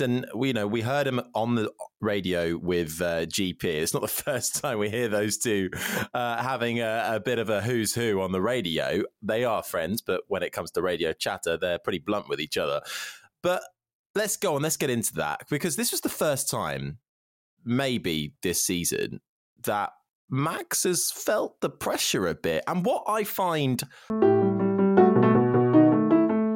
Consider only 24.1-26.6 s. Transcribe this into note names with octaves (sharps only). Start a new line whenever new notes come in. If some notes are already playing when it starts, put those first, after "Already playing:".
Already playing: A3
A2 G4
G3
G3
G3
A3 F#4
B2
A3
B2
B2
D#3 D#4
A3
A3 E4
A3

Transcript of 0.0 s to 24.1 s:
And you know we heard him on the radio with uh, GP. It's not the first time we hear those two uh, having a, a, bit of a who's who on the radio. They are friends, but when it comes to radio chatter, they're pretty blunt with each other. But let's go on. Let's get into that because this was the first time, maybe this season, that Max has felt the pressure a bit. And what I find